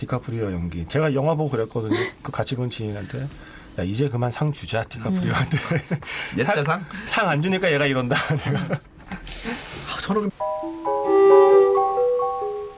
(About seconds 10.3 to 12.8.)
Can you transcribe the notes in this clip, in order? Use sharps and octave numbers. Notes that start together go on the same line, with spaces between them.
D#5 G5 B5
E4
G#4 C#5 G#5 B5
E4 G4
G#4 C#5 G#5 B5
B4
G5 C#6
B4
G5 C#6
G#4